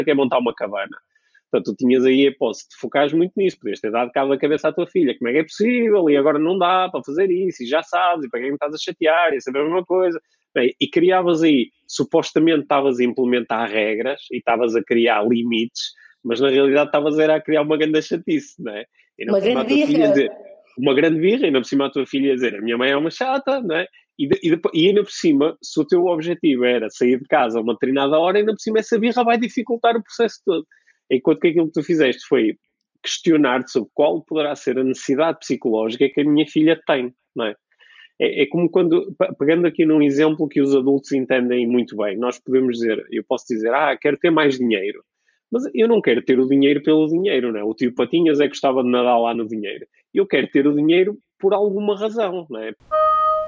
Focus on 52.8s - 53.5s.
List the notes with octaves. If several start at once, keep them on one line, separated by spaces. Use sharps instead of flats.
D#5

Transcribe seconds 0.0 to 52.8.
quer montar uma cabana. Portanto, tu tinhas aí a hipótese de focares muito nisso, podias ter dado cabo da cabeça à tua filha, como é que é possível, e agora não dá para fazer isso, e já sabes, e para quem me estás a chatear, e saber a mesma coisa. Bem, e criavas aí, supostamente estavas a implementar regras, e estavas a criar limites, mas na realidade estavas a criar uma grande chatice, não é? Uma grande birra. Uma grande birra, e ainda por cima a tua filha dizer, a minha mãe é uma chata, não é? E, de, e, depois, e ainda por cima, se o teu objetivo era sair de casa a uma determinada hora, ainda por cima essa birra vai dificultar o processo todo. Enquanto que aquilo que tu fizeste foi questionar-te sobre qual poderá ser a necessidade psicológica que a minha filha tem, não é? É, é, como quando, pegando aqui num exemplo que os adultos entendem muito bem, nós podemos dizer, eu posso dizer, ah, quero ter mais dinheiro. Mas eu não quero ter o dinheiro pelo dinheiro, não é? O tio Patinhas é que gostava de nadar lá no dinheiro. Eu quero ter o dinheiro por alguma razão, não é?